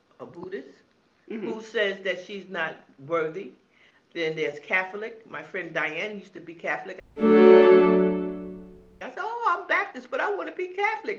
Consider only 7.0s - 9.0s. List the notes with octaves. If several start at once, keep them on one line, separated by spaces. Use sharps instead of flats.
F#3 A3 D4 A4